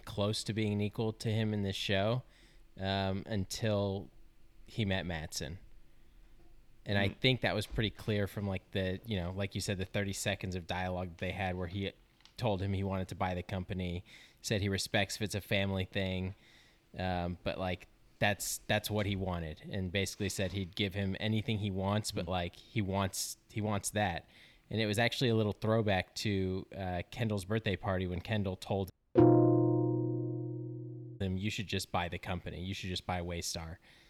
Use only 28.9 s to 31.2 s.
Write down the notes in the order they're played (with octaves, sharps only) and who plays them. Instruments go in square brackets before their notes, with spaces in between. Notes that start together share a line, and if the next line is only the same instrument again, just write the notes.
[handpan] B2 D#4 F4 F#4 B4 C5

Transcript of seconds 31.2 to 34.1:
him, "You should just buy the company. You should just buy Waystar."